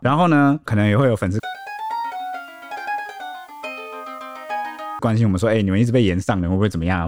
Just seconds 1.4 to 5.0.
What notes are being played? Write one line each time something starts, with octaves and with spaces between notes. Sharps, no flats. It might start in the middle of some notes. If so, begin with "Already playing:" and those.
F#5
G5
G#5
A5
C#4 A#5
C#4
F#5
C#4
C#4 F5
E4
C#4
G#5
F4 G5
G#5
D4
G#5
G#4 G5
D4 F#5
F4
D4
C4 D#5
A4
C4
C4
C4
D#4
B3 G#5
D#4
D#4